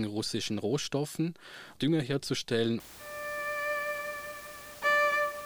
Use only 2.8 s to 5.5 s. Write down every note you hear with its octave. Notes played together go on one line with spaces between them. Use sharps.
D5
D5